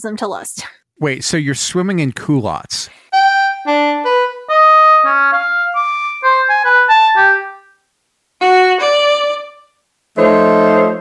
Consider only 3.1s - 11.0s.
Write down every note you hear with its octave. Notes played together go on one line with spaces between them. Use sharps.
G5
D4
B4
D#5
C#4
F5
D6
C5
G#5
B4
A5
G4
F#4
D5
F3 A3 D#4 C5 C#5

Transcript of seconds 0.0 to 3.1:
them to lust. Wait, so you're swimming in culottes?